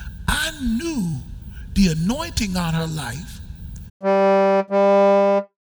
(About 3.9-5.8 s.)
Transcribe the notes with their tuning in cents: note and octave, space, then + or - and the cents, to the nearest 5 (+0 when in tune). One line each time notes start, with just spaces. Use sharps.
G3 -5
G3 +25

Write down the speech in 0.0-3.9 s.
I knew the anointing on her life.